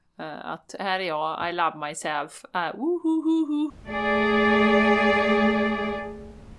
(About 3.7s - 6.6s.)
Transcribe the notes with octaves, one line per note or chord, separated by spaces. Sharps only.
A3 G#4 D5